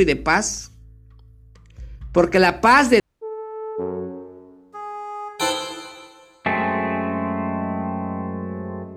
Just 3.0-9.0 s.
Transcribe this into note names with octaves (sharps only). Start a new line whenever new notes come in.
A4
F#2
G#4
E4 A4 B4 C5 G5 A5
F#2 G#3 A3 C4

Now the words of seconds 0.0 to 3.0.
de paz? Porque la paz de